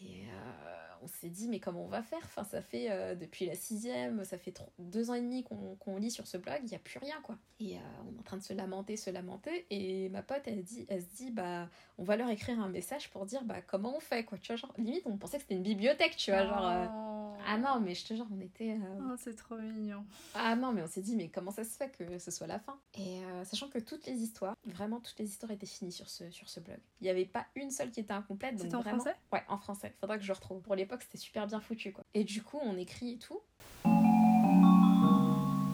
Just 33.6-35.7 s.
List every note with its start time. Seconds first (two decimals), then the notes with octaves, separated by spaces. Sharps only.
33.85 F3 A3 C4 G#5
34.04 F#5
34.24 F#5
34.43 F#3 A3 C#4 G5
34.63 C#6
34.83 C6
35.02 D3 G3 C4 C#6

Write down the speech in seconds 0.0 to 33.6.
Et euh, on s'est dit, mais comment on va faire? Enfin, ça fait depuis la sixième, ça fait deux ans et demi qu'on lit sur ce blog il n'y a plus rien quoi. Et euh, on est en train de se lamenter, se lamenter, et ma pote elle, dit, elle se dit bah on va leur écrire un message pour dire bah comment on fait quoi, tu vois, genre limite on pensait que c'était une bibliothèque, tu vois, genre. Euh, oh. Ah non, mais je te jure, on était. Euh, oh, c'est trop mignon. Ah non, mais on s'est dit, mais comment ça se fait que ce soit la fin? Et sachant que toutes les histoires, vraiment toutes les histoires étaient finies sur ce, sur ce blog. Il n'y avait pas une seule qui était incomplète. C'était en français? Ouais, en français. Faudra que je retrouve. Pour l'époque, c'était super bien foutu quoi. Et du coup, on écrit et tout.